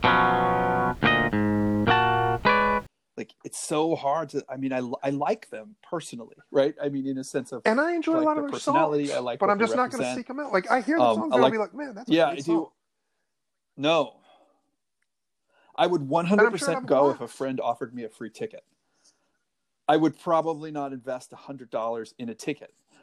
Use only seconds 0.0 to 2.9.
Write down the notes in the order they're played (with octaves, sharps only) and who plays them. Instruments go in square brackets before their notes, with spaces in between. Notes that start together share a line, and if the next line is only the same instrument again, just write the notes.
[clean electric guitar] B2 F3 F#3 B3 C#4
D2 A#2 G4 D#5
G#2
A#2 A#3 D4 F#4 A5
G#3 B4 C#5 D5